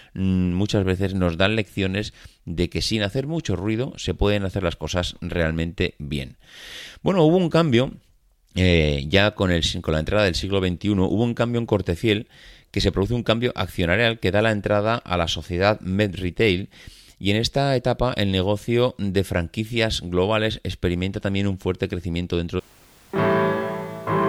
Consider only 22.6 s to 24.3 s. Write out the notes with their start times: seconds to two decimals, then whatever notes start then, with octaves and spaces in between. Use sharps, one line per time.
23.13 A2 E3 G3
24.07 A2 E3 G3 C6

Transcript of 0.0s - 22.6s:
mm, muchas veces nos dan lecciones de que sin hacer mucho ruido se pueden hacer las cosas realmente bien. Bueno, hubo un cambio, eh, ya con, el, con la entrada del siglo XXI, hubo un cambio en Cortefiel, que se produce un cambio accionarial que da la entrada a la sociedad Med Retail y en esta etapa el negocio de franquicias globales experimenta también un fuerte crecimiento dentro